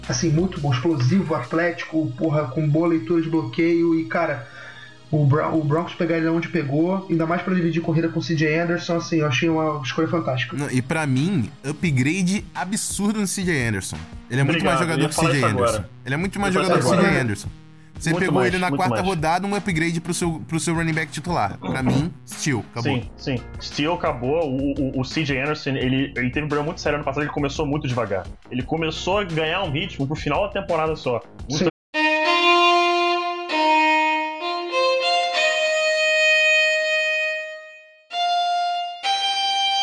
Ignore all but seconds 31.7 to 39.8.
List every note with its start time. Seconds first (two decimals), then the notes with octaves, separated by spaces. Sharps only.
31.94 D#4
32.24 F4
33.49 D#4
34.41 F4
34.71 C5
35.02 F5
35.34 D#5
38.11 F5
39.04 G5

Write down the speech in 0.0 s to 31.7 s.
Assim, muito bom, explosivo, atlético, porra, com boa leitura de bloqueio e, cara, o, Bron- o Broncos pegar ele onde pegou, ainda mais pra dividir corrida com o CJ Anderson, assim, eu achei uma escolha fantástica. Não, e pra mim, upgrade absurdo no CJ Anderson. Ele é muito Obrigado, mais eu jogador que o CJ Anderson. agora. Ele é muito mais Eu jogador que o CJ Anderson. Você Muito pegou mais, ele na muito quarta mais. rodada, um upgrade pro seu, pro seu running back titular. Pra mim, steal, acabou. Sim, sim. Steel acabou. O, o, o CJ Anderson, ele, ele teve um problema muito sério ano passado, ele começou muito devagar. Ele começou a ganhar um ritmo pro final da temporada só. Muitos Sim.